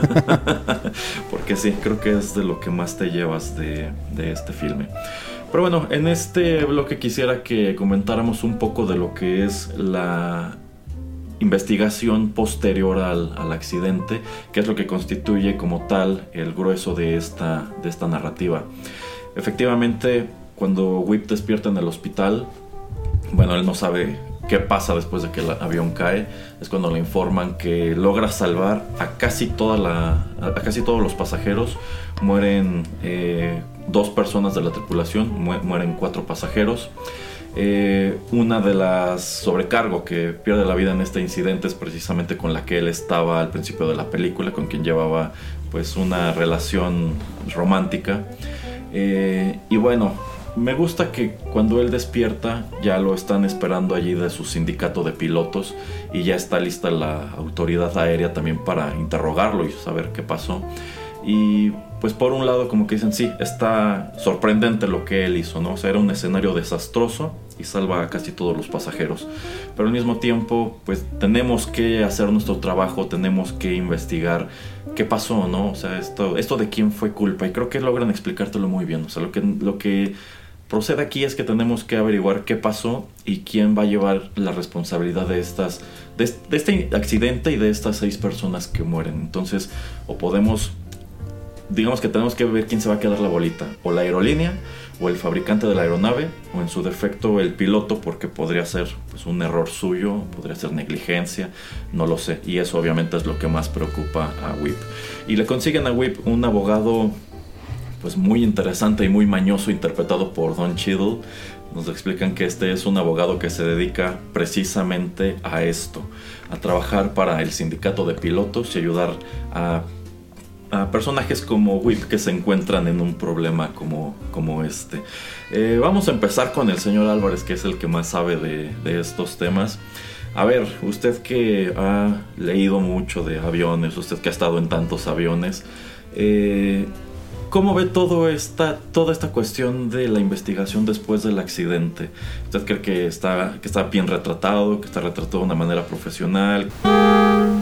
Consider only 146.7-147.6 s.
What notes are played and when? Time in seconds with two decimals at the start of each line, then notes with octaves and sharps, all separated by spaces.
146.85 G#3 A#3 G4 G#4